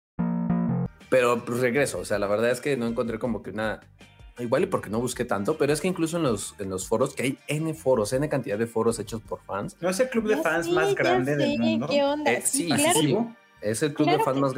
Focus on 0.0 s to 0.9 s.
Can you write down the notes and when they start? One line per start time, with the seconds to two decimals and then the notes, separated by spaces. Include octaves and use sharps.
0.19 F3 A#3
0.50 F3 A#3
0.69 C3 F3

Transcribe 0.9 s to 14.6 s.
Pero pues, regreso, o sea, la verdad es que no encontré como que una... Igual y porque no busqué tanto, pero es que incluso en los, en los foros, que hay N foros, N cantidad de foros hechos por fans, No es el club de fans más grande del mundo. ¿Qué onda? Eh, sí, sí, claro. Es el club Claro de fans más sí.